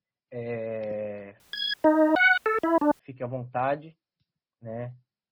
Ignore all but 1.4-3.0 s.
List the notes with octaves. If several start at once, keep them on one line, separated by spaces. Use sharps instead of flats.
G#6
D#4
F#5
A4
E4
D4